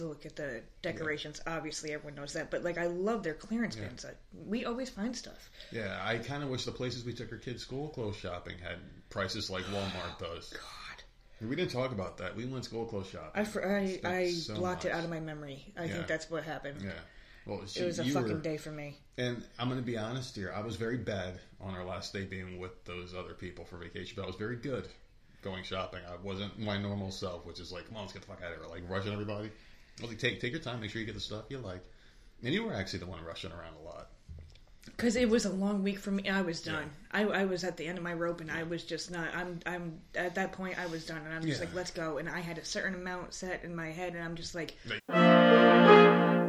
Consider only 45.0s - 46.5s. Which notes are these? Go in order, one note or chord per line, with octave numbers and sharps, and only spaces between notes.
F3 A#3 D4 E5
A#4
G#4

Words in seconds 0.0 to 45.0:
look at the decorations. Obviously, everyone knows that, but like I love their clearance bins. I, we always find stuff. Yeah, I kind of wish the places we took our kids school clothes shopping had prices like Walmart oh, does. God, We didn't talk about that. We went school clothes shopping. I I, I so blocked it out of my memory. I Yeah. think that's what happened. Yeah. Well, It was a fucking were- day for me. And I'm going to be honest here. I was very bad on our last day being with those other people for vacation, but I was very good going shopping. I wasn't my normal self, which is like, come on, let's get the fuck out of here, like rushing everybody. I was like, take take your time, make sure you get the stuff you like. And you were actually the one rushing around a lot. Because it was a long week for me. I was done. I, I was at the end of my rope, and I was just not. I'm. I'm at that point. I was done, and I'm just Yeah. like, let's go. And I had a certain amount set in my head, and I'm just like, That